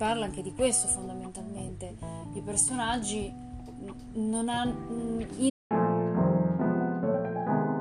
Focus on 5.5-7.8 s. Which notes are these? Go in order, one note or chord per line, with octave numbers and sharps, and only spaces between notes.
A#2 F3 A3 G#5
F2 C3 D#3 G3 C4
C3 F3 G#3 B3 G5
F#5
A#2 F3 A3 C#5
G5
G5
G#5
C3 D#3 G#3 B3 G#5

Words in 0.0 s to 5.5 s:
parla anche di questo fondamentalmente. I personaggi hanno,